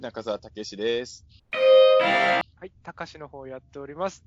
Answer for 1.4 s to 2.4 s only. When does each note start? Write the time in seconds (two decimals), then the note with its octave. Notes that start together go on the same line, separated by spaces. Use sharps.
1.54 C5 D#5
2.01 G3 E4 F5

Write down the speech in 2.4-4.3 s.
はい、たかしの方をやっております。